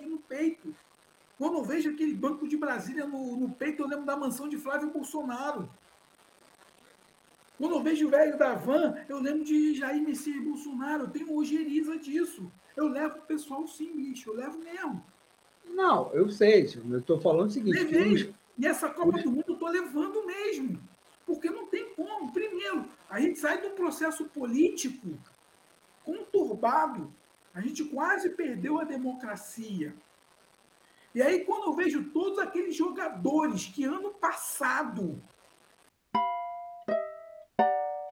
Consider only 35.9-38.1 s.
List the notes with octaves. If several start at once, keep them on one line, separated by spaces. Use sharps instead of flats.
F5 B5
D#5 E5
D5 F#5 A#5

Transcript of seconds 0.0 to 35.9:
no peito. Quando eu vejo aquele Banco de Brasília no, no peito, eu lembro da mansão de Flávio Bolsonaro. Quando eu vejo o velho da van, eu lembro de Jair Messias Bolsonaro. Eu tenho ojeriza disso. Eu levo o pessoal sim, bicho. Eu levo mesmo. Não, eu sei. Eu estou falando o seguinte. Levei. E essa Copa do Mundo eu estou levando mesmo. Porque não tem como. Primeiro, a gente sai de um processo político conturbado. A gente quase perdeu a democracia. E aí, quando eu vejo todos aqueles jogadores que ano passado